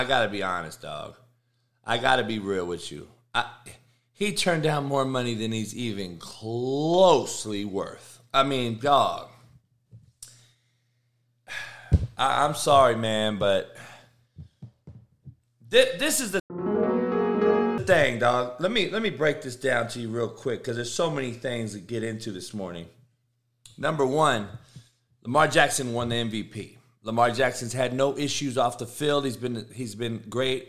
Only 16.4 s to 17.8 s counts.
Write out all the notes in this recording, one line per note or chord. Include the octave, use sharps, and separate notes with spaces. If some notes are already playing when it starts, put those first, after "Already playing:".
F3
F#3
G#3
A#3
F#3 B3
A#3 G#4
G#3
A#3 G#4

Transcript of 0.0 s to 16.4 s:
gotta be honest, dog. I gotta be real with you. I, he turned down more money than he's even closely worth. I mean, dog. I, am sorry, man, but th- this is the